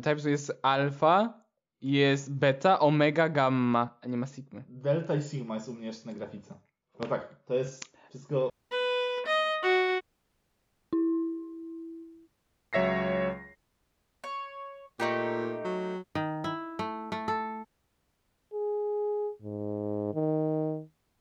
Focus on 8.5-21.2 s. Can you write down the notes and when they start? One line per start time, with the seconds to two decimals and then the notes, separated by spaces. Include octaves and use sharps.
8.72 B4
9.27 D#5
9.63 F#4
10.93 E4
12.73 C#2 F#3 C#5 E5 A#6 C7
14.24 C#5
15.00 A#2 A3 D#4 G4
15.65 F#3
16.15 D#3
16.44 E4
16.79 A3
17.12 A3
17.28 A4
18.53 G#4
19.42 G#2
20.14 D#3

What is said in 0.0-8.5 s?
Types jest alfa, jest beta, omega, gamma, a nie ma sigmy. Delta i sigma jest u mnie jeszcze na grafice. No tak, to jest wszystko...